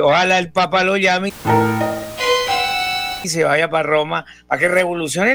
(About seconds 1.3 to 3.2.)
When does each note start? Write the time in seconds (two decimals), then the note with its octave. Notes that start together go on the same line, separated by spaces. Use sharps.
1.45 A2 A4 A#4
1.81 D#5
2.17 B4 C6
2.48 F#5 G5 E6